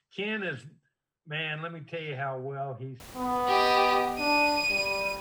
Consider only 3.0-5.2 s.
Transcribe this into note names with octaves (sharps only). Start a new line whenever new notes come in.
B3
G4 D#5
D4 D#7
G3